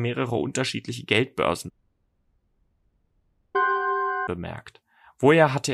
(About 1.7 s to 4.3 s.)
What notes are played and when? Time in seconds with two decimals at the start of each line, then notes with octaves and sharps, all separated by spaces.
3.55 G4 F#5 C6 F#6 G6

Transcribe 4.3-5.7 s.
bemerkt. Woher hatte